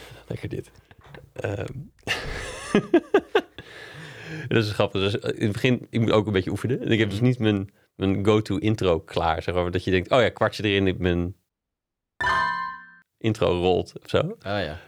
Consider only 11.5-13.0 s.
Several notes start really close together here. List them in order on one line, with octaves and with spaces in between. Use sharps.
A6 B5 G6 C6